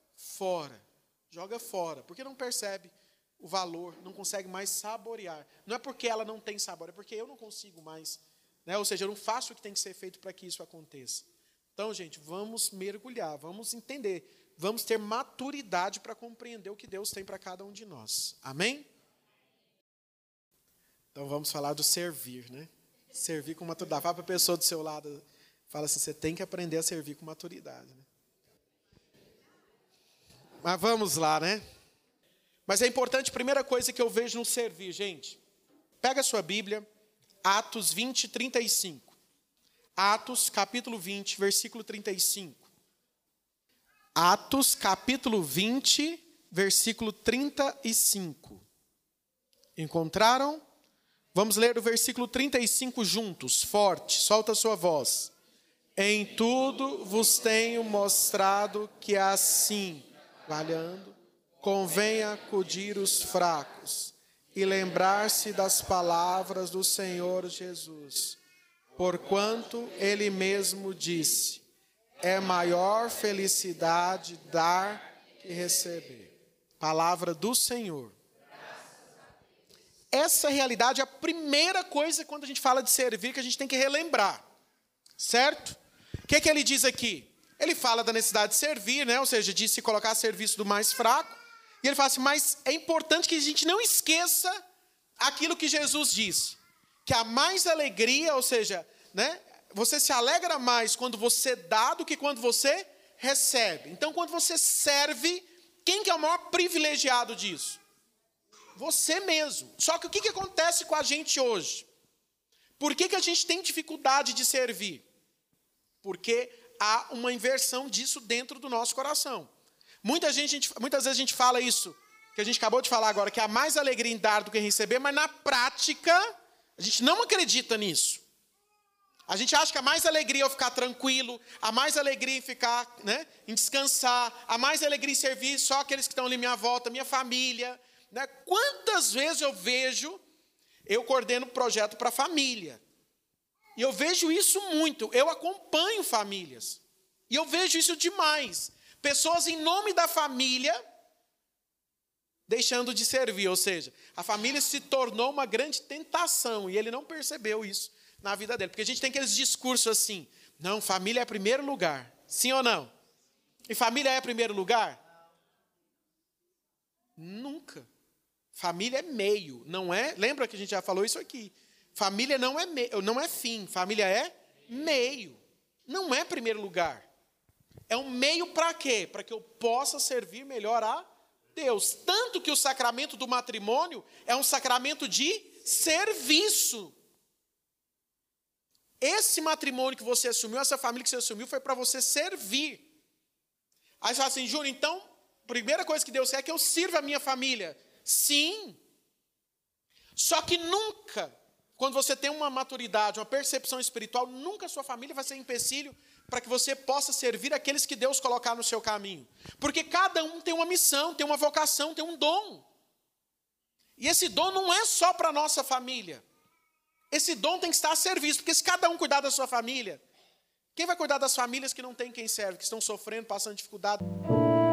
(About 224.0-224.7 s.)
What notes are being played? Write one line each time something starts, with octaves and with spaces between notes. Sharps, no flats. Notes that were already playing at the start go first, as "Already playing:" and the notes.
Already playing: G2 F3
A#2 A3 D4 E4